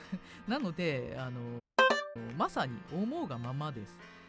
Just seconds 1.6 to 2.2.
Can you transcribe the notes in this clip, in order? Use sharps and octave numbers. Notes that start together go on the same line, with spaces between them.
C5
D5